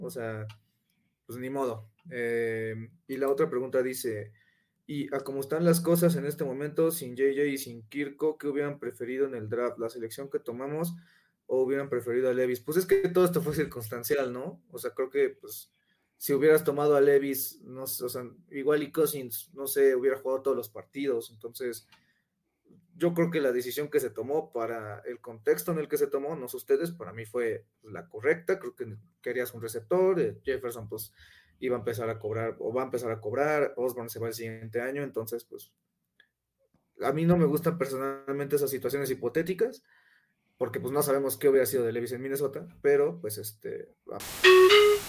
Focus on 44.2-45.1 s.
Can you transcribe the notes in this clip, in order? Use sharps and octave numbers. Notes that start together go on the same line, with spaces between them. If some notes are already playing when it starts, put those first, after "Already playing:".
F#4
G#4